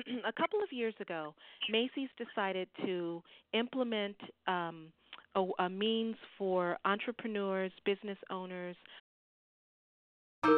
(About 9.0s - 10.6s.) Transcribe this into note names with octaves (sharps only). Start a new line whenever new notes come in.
E3 D#4 A#4 A#5 D6 E6 G6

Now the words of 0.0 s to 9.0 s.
a couple of years ago, Macy's decided to implement um a, a means for entrepreneurs, business owners,